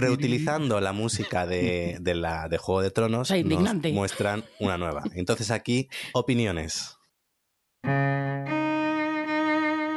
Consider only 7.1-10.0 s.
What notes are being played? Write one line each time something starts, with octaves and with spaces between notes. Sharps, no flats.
C#3
D#4
D#4